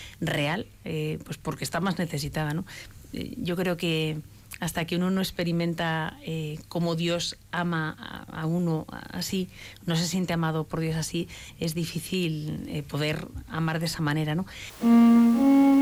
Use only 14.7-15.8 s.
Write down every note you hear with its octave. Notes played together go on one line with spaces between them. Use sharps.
A#3
C#4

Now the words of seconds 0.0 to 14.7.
real, eh, pues porque está más necesitada. ¿no? Eh, yo creo que hasta que uno no experimenta eh, cómo Dios ama a, a uno así, no se siente amado por Dios así, es difícil eh, poder amar de esa manera, ¿no?